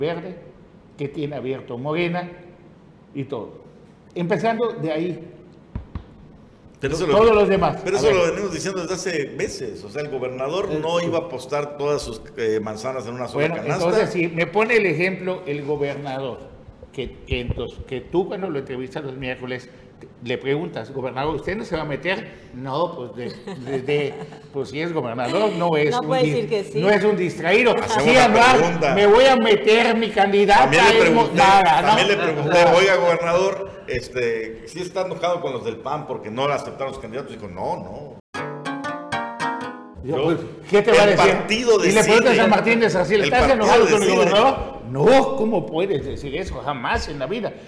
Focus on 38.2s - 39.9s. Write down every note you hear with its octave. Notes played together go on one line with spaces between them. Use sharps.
D3 F#3 B3 E4 G#4
F3 C#4 G5
F3 D4
G3 A#3 G4 A#4 C#5 G5
A#3 C4 D#4 E4 A#4 C5
G#3 B3